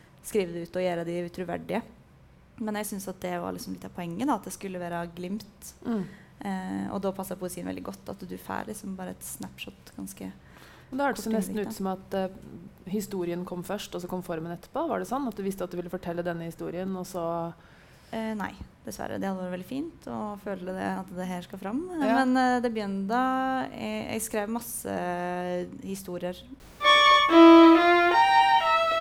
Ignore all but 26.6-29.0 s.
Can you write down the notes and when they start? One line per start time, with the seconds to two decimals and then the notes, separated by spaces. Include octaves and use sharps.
26.82 D5 C#6
27.30 E4 D#5
27.78 F4
28.13 G5 A#5
28.63 E5